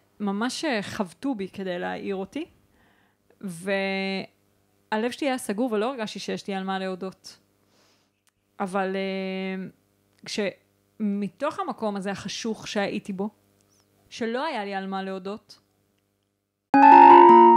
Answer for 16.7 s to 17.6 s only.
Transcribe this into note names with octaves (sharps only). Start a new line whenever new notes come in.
C#4 G#5
A5
F4 A#5
A#5
F4 B5
A#3 A#5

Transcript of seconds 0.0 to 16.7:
ממש חבטו בי כדי להעיר אותי, והלב שלי היה סגור ולא הרגשתי שיש לי על מה להודות. אבל אה, כש... מתוך המקום הזה החשוך שהייתי בו, שלא היה לי על מה להודות,